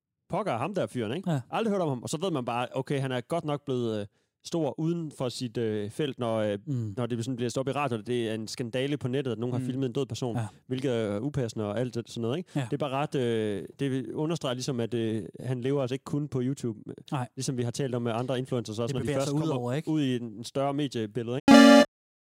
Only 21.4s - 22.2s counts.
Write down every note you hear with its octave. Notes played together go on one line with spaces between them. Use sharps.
A#3 C#4 D5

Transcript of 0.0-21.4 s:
pokker er ham der fyren, ikke? Ja. Aldrig hørt om ham. Og så ved man bare, okay, han er godt nok blevet øh, stor uden for sit øh, felt, når, øh, Mm. når det sådan bliver stoppet i radioen. Det er en skandale på nettet, at nogen Mm. har filmet en død person, Ja. hvilket er upassende og alt sådan noget. Ikke? Ja. Det er bare ret... Øh, det understreger ligesom, at øh, han lever altså ikke kun på YouTube. Nej. Ligesom vi har talt om med andre influencers også, Det når de bevæger først sig ud kommer over, ikke? ud i en større mediebillede.